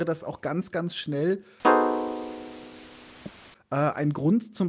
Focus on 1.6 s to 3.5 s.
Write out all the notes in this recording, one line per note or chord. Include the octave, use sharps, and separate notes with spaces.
B3 D#4 F#4 G#4 A4 C5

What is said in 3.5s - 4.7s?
äh, ein Grund zum